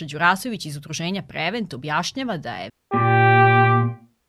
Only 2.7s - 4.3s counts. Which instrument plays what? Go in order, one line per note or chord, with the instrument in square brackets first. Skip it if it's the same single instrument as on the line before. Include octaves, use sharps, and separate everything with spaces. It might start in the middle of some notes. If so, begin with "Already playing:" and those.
[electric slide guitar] A#2 [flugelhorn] G4